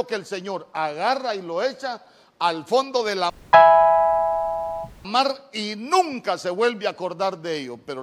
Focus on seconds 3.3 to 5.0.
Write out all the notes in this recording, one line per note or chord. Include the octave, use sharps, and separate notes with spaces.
E5 G#5 B5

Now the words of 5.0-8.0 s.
mar y nunca se vuelve a acordar de ello. Pero